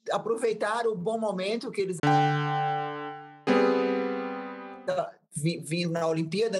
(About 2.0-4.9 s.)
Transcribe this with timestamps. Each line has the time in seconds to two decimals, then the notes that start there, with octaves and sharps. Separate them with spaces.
2.03 D3 G5
3.47 G3 B3 C4 G#4